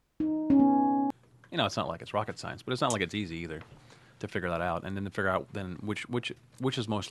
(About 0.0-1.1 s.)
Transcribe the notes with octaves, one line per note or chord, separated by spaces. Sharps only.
D#4
C#4
B3